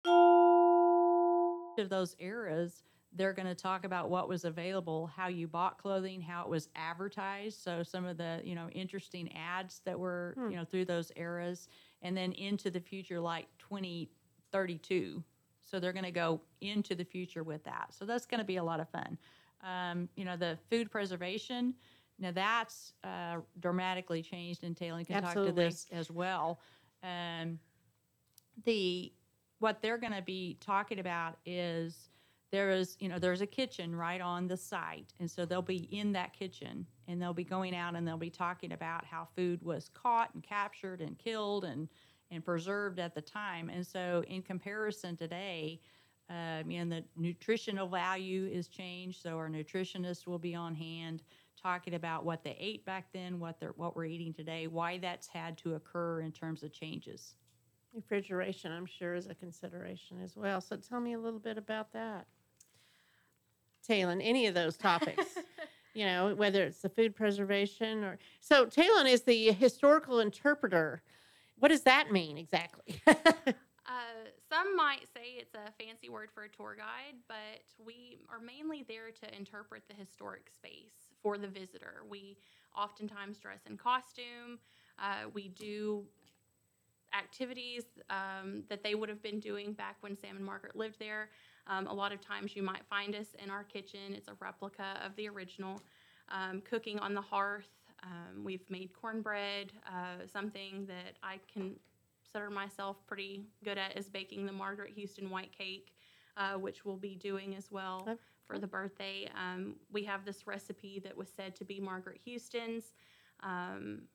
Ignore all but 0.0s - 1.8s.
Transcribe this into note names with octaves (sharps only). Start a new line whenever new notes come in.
F4 F5 A5 B5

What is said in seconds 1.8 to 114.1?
of those eras, they're going to talk about what was available, how you bought clothing, how it was advertised. So some of the you know interesting ads that were Hmm. you know through those eras, and then into the future, like 2032. So they're going to go into the future with that. So that's going to be a lot of fun. Um, you know, the food preservation. Now that's uh, dramatically changed, and Taylor can talk to this as well. Um, the what they're going to be talking about is there is you know there's a kitchen right on the site and so they'll be in that kitchen and they'll be going out and they'll be talking about how food was caught and captured and killed and and preserved at the time and so in comparison today um, you know the nutritional value is changed so our nutritionist will be on hand talking about what they ate back then what they're what we're eating today why that's had to occur in terms of changes Refrigeration, I'm sure, is a consideration as well. So tell me a little bit about that. Talon, any of those topics, you know, whether it's the food preservation or. So Talon is the historical interpreter. What does that mean exactly? Uh, some might say it's a fancy word for a tour guide, but we are mainly there to interpret the historic space for the visitor. We oftentimes dress in costume. Uh, we do activities um, that they would have been doing back when Sam and Margaret lived there. Um, a lot of times you might find us in our kitchen. It's a replica of the original, um, cooking on the hearth. Um, we've made cornbread. Uh, something that I consider myself pretty good at is baking the Margaret Houston white cake, uh, which we'll be doing as well for the birthday. Um, we have this recipe that was said to be Margaret Houston's. Um,